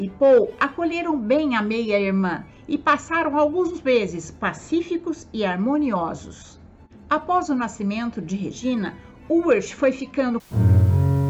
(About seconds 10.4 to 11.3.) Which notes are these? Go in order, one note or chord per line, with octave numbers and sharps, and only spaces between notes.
F#2 A2
C#3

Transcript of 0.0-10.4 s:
e Paul acolheram bem a meia-irmã e passaram alguns meses pacíficos e harmoniosos. Após o nascimento de Regina, Ulrich foi ficando